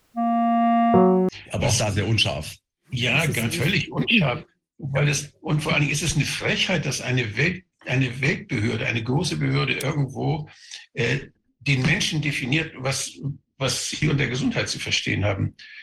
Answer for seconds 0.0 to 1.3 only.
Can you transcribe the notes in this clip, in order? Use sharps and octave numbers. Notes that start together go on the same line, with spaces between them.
A#3
F#3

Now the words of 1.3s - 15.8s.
aber auch da sehr unscharf. Ja, ganz völlig unscharf. Weil es, und vor allen Dingen ist es eine Frechheit, dass eine Welt, eine Weltbehörde, eine große Behörde irgendwo äh, den Menschen definiert, was, was sie unter Gesundheit zu verstehen haben